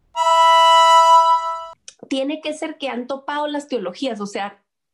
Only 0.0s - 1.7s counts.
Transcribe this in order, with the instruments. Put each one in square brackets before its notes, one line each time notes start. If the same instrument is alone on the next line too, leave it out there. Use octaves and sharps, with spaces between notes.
[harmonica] E5 B5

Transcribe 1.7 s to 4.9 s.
tiene que ser que han topado las teologías, o sea,